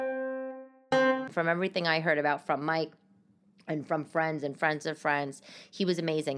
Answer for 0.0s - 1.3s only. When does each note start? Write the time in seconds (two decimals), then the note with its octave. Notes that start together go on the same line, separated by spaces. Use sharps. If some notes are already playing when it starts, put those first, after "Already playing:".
Already playing: C4
0.92 C4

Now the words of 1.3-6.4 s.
From everything I heard about from Mike and from friends and friends of friends, he was amazing.